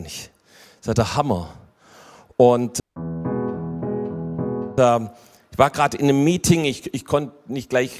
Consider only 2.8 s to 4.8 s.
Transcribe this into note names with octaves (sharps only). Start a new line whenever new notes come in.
E2
B2 G#3
E2
B2 G#3
E2
B2 G#3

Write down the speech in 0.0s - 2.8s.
nicht. Das ist der Hammer. Und